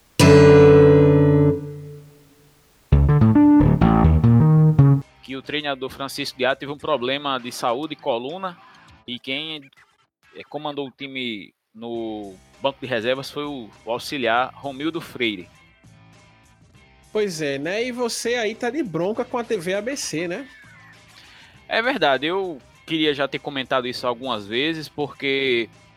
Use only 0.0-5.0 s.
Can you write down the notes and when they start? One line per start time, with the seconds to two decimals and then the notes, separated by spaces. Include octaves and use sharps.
0.19 F#2 D3 B4
2.92 C#2
3.09 D3
3.21 A2
3.35 D4
3.60 D1
3.81 A1
4.04 D#2
4.23 A#2
4.40 D#3
4.78 C#3